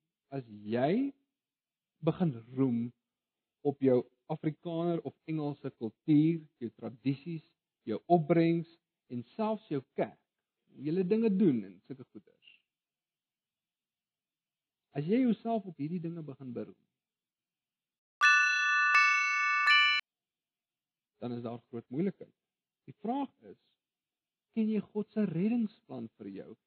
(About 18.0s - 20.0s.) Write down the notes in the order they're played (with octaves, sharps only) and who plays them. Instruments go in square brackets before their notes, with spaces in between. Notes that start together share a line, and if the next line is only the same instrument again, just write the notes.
[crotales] D6 F#6 A6 E7
D6 A6 C#7 E7
D6 A6 D7 F#7